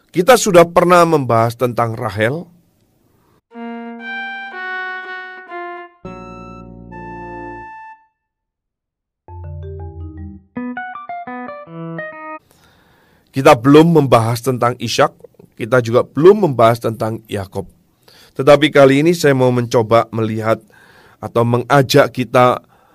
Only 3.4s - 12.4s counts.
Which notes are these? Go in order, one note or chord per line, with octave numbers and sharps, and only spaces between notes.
A#3
G5
F#4
F#4
F4
A#1 F#3 E6
D3 F3 A5
F2
D3
G4
E2
D#4
G3
B3
F#5
D6
F5
B3
D5
E3
D#5
D#4